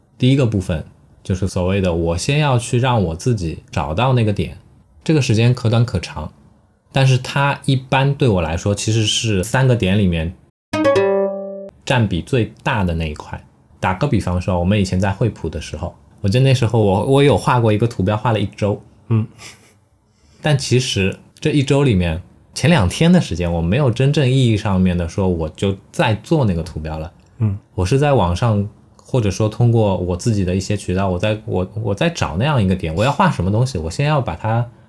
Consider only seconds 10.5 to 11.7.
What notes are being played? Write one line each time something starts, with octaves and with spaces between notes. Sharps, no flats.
D#4
C#4
G3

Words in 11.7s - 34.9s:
占比最大的那一块。打个比方说，我们以前在惠普的时候，我记得那时候我我有画过一个图标，画了一周，嗯，但其实这一周里面前两天的时间，我没有真正意义上面的说我就在做那个图标了，嗯，我是在网上或者说通过我自己的一些渠道，我在我我在找那样一个点，我要画什么东西，我先要把它